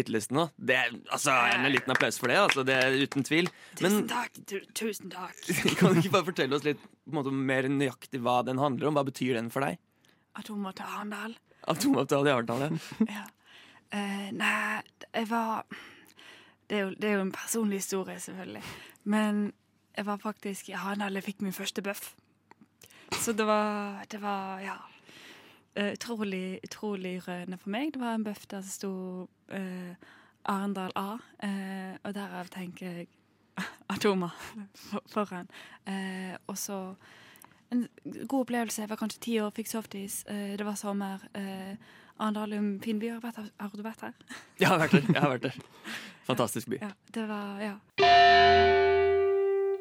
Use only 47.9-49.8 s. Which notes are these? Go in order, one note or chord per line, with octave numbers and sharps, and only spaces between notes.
G4 F5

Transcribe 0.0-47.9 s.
hitlisten nå. Det er, altså, En liten applaus for det, altså, det er uten tvil. Tusen takk. Tu tusen takk. kan du ikke bare fortelle oss litt på en måte, mer nøyaktig hva den handler om? Hva betyr den for deg? Atomavtale i Arendal. Atomavtale i Arendal, ja. Eh, nei, jeg var det er, jo, det er jo en personlig historie, selvfølgelig. Men jeg var faktisk i Arendal jeg fikk min første bøff. Så det var, det var ja eh, utrolig, utrolig rørende for meg. Det var en bøff der det sto eh, Arendal A, eh, og derav tenker jeg for, foran. Eh, og så en god opplevelse. Jeg var kanskje ti år, fikk softis. Eh, det var sommer. Eh, Arendal en fin by. Har du vært her? Jeg har vært der. jeg har vært der Fantastisk by. Ja, det var, ja.